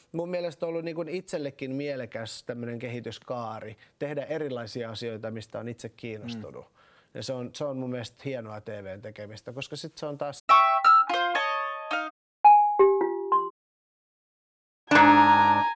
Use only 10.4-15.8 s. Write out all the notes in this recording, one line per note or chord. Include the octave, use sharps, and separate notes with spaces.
E5 G5 C#6
E6 F6
F4 C5
C#5 D#5 A5
D#4 F5
G#5
G4
F4
C6
G#2 D4 G#5 A#5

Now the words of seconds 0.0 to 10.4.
mun mielestä ollut niin kuin itsellekin mielekäs tämmöinen kehityskaari. Tehdä erilaisia asioita, mistä on itse kiinnostunut. Mm. Ja se on, se on mun mielestä hienoa TVn tekemistä, koska sitten se on taas